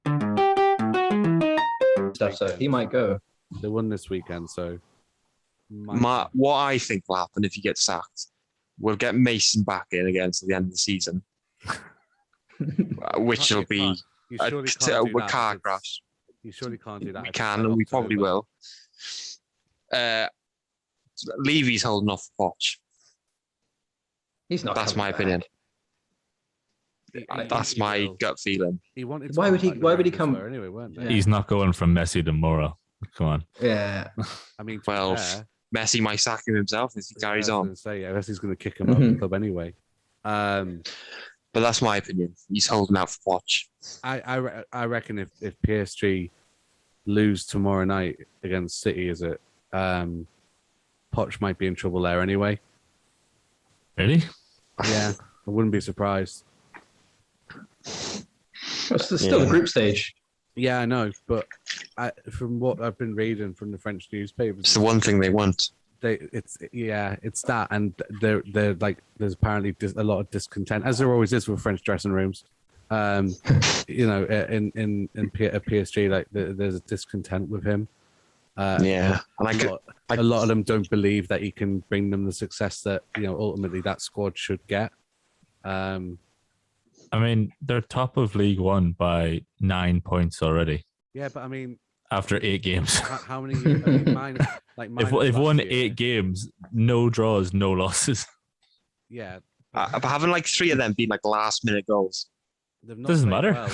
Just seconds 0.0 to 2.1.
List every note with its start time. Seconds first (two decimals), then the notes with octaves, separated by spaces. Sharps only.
0.06 D3
0.21 G#2
0.37 G4
0.57 G4
0.79 A2
0.94 F#4
1.10 G#3
1.24 E3
1.41 D#4
1.57 A#5
1.81 C5
1.96 G2